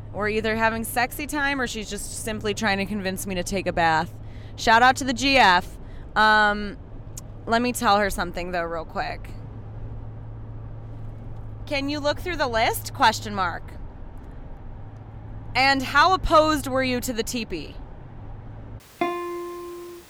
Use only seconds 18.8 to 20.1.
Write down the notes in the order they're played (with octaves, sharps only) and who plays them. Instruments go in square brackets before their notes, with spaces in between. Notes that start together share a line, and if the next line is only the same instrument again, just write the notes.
[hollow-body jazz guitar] F4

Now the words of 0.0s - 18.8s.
We're either having sexy time or she's just simply trying to convince me to take a bath Shout out to the GF. Um, let me tell her something though, real quick. Can you look through the list? Question mark. And how opposed were you to the teepee?